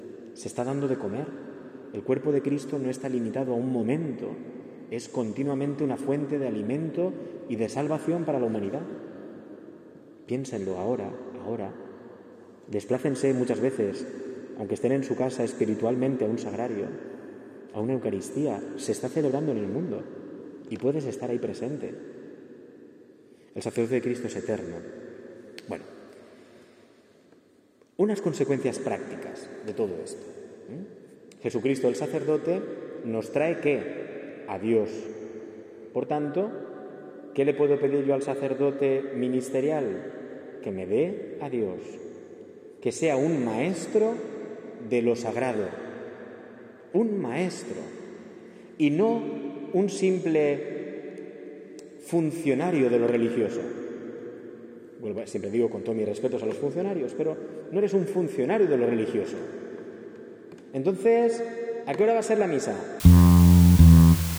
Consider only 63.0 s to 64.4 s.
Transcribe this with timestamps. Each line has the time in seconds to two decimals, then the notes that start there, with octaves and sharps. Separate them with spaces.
63.05 F2
63.79 E2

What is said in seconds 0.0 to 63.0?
Se está dando de comer. El cuerpo de Cristo no está limitado a un momento, es continuamente una fuente de alimento y de salvación para la humanidad. Piénsenlo ahora, ahora. Desplácense muchas veces, aunque estén en su casa espiritualmente a un sagrario, a una Eucaristía. Se está celebrando en el mundo y puedes estar ahí presente. El sacerdocio de Cristo es eterno. Bueno, unas consecuencias prácticas de todo esto. Jesucristo el sacerdote nos trae que a Dios. Por tanto, ¿qué le puedo pedir yo al sacerdote ministerial? Que me dé a Dios, que sea un maestro de lo sagrado, un maestro, y no un simple funcionario de lo religioso. siempre digo con todos mis respetos a los funcionarios, pero no eres un funcionario de lo religioso. Entonces, ¿a qué hora va a ser la misa?